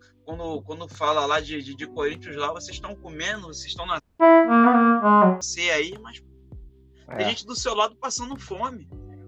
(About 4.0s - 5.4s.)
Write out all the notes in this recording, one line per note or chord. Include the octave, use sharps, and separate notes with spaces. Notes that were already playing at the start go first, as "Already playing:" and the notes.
E4
A#3
B3
A#3
G#3
F#3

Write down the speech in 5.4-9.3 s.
ceia aí, mas é. Tem gente do seu lado passando fome.